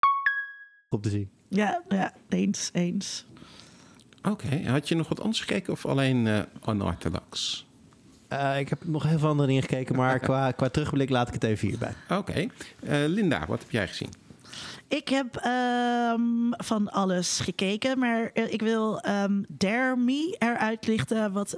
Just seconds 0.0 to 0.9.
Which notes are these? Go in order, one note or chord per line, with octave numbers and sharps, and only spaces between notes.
C#6
G#6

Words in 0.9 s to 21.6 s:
om te zien. Ja, ja eens, eens. Oké, had je nog wat anders gekeken of alleen uh, Unorthodox? Uh, ik heb nog heel veel andere dingen gekeken, maar qua, qua terugblik laat ik het even hierbij. Oké. Uh, Linda, wat heb jij gezien? Ik heb um, van alles gekeken, maar ik wil um, Dare Me eruit lichten, wat